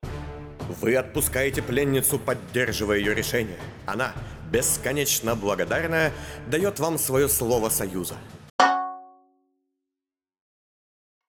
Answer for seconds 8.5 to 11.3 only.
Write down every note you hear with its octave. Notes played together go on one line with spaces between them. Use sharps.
C#4 F#4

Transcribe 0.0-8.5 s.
Вы отпускаете пленницу, поддерживая ее решение. Она, бесконечно благодарная, дает вам свое слово союза.